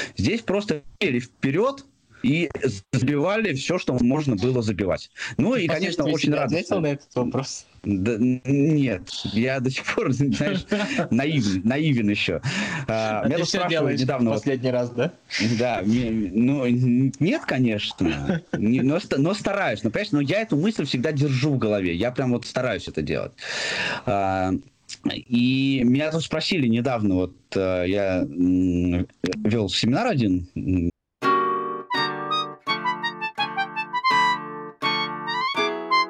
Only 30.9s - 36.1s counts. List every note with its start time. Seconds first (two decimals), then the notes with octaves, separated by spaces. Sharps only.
31.22 D3 G3 A#3 C#4 F#4
31.90 B5
31.94 D3 G3 A#3 C#4 F#4 A#5
32.30 D#6
32.67 D3 F3 A3 C#6
32.84 B5
33.02 A#5
33.20 A5
33.38 D3 F3 A3 G#5
33.56 G5
33.75 A5
33.93 B5
34.03 C6
34.10 D3 F3 A3 B5
34.82 D3 F3 A3 C#6
35.26 A#5
35.34 B5
35.41 C6
35.48 C#6
35.54 F#3 B3 E4 G#4 D6
35.90 C6